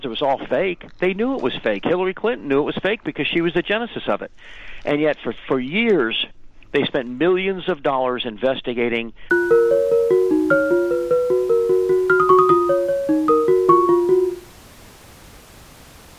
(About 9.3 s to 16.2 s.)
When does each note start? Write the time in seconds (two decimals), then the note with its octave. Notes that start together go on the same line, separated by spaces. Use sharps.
9.31 F4 F#6
9.51 A#4
9.71 C#5
9.91 A#4
10.11 F#4
10.31 D#4
10.50 C#5 F6
10.71 F4
10.91 B4
11.11 B4
11.30 F#4
11.50 A#4
11.69 F#4
11.89 F#4
12.10 F#4 F6
12.20 D#6
12.29 F#4 C#6
12.39 D#6
12.49 F4 D#6
12.69 C#5
12.88 C#5
13.09 D#4
13.28 A#4 D#6
13.48 F#4
13.69 F4 C#6
13.89 F4
14.09 F#4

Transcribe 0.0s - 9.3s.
It was all fake. They knew it was fake. Hillary Clinton knew it was fake because she was the genesis of it, and yet for for years they spent millions of dollars investigating